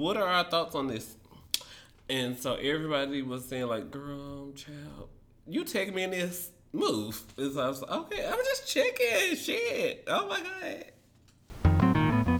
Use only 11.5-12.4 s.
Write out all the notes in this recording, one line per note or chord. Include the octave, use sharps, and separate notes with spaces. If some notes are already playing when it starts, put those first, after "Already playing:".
F2 D#3
A2 F#3 C4
G#1 A#2 D#3
A2 B3
F2 B3